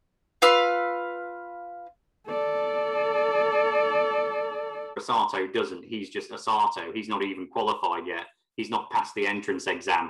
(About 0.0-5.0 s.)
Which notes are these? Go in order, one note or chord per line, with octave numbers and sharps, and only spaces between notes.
F4 B4 F5 E6
A4 D5